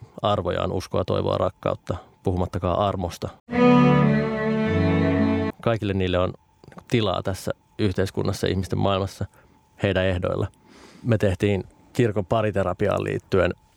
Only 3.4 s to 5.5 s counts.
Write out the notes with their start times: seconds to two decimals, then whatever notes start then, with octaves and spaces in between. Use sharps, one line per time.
3.52 D2 D3 F#3 B3
4.07 A3
4.61 F#2 E3
5.17 A3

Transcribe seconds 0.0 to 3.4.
arvojaan, uskoa, toivoa, rakkautta, puhumattakaan armosta.